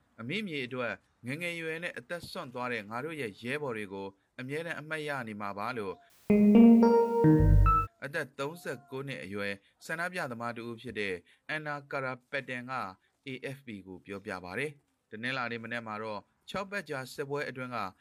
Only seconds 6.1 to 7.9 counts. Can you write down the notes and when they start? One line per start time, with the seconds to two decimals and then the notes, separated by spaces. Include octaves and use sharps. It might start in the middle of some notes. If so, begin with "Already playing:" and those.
6.30 G#3
6.55 A#3
6.83 A#4
7.24 D#3
7.39 G1
7.66 E6